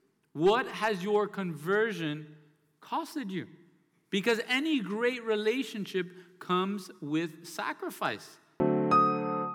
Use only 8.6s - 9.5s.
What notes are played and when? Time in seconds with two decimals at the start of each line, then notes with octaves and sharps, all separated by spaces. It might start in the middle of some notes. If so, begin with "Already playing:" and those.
Already playing: D3 F#3 A3 C4
8.91 D#6